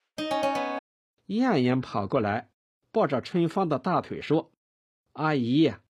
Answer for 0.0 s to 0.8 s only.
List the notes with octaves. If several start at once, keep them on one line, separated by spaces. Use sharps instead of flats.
D#4 D#5
C#4
C#4
B3 C#5